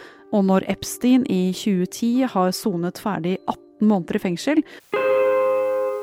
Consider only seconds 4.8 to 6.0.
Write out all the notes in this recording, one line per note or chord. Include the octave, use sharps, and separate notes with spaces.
G#4 C5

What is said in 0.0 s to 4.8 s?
Og når Epstein i 2010 har sonet ferdig 18 måneder i fengsel,